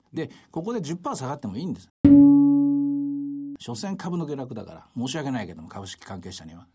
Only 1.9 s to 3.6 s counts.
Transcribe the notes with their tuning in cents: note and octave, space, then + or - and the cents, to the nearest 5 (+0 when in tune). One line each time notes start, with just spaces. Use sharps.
C#4 +40